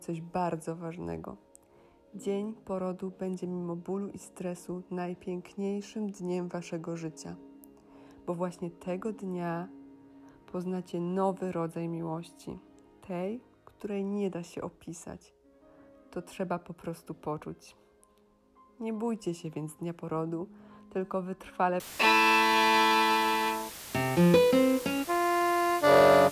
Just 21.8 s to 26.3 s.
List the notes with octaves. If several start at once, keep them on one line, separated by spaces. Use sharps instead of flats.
A3 E4
C3
F3
B4
C4
C#4
F4
F#2 C#3 D4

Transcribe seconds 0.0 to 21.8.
coś bardzo ważnego. Dzień porodu będzie mimo bólu i stresu najpiękniejszym dniem Waszego życia, bo właśnie tego dnia poznacie nowy rodzaj miłości, tej, której nie da się opisać. To trzeba po prostu poczuć. Nie bójcie się więc dnia porodu, tylko wytrwale